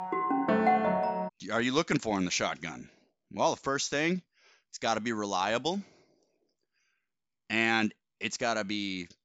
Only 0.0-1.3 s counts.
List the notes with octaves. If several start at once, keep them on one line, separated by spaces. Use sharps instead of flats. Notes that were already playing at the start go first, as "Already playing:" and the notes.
Already playing: F#3
F#4
C#4
A3 C5
F#5
F#3 D#5
A#5